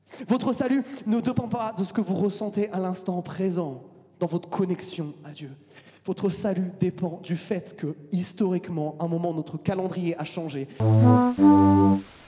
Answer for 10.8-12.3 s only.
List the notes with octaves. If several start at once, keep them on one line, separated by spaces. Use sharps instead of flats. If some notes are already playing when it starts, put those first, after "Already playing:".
Already playing: A2
B3
G2 D4